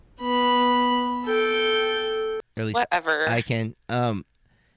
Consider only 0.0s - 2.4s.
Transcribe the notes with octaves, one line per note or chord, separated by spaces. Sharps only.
B3 B5
A4 G5